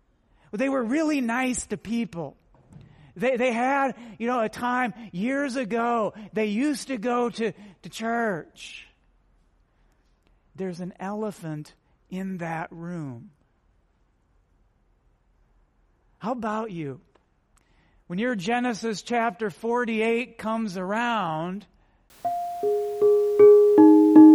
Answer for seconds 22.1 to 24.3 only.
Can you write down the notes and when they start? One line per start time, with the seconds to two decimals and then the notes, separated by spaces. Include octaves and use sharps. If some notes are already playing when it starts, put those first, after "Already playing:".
22.25 F5
22.63 G#4
23.02 G#4
23.39 G#4
23.78 D#4
24.16 D#4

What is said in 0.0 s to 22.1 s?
They were really nice to people. They, they had, you know, a time years ago, they used to go to, to church there's an elephant in that room. How about you? When your Genesis chapter 48 comes around,